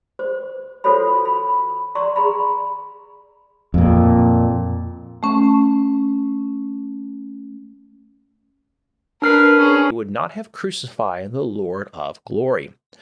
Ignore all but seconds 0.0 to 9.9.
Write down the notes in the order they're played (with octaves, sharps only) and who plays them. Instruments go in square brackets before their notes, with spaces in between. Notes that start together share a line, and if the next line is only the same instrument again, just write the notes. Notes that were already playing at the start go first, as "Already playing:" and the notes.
[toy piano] C5
F4 F#4 A4 C5 C#5 B5
B5
D5 A#5 C6 C#6
G#4 A#5 B5
[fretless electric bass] F2 A#2
[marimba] A3 C#4
[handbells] D4 F6 C7 [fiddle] A#4 B4
[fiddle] C#4 G#4